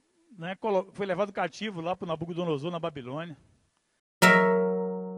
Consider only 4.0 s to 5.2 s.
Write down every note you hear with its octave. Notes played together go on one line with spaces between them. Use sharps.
F#3 A#4 E5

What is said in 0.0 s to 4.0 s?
né, foi levado cativo lá para Nabucodonosor, na Babilônia.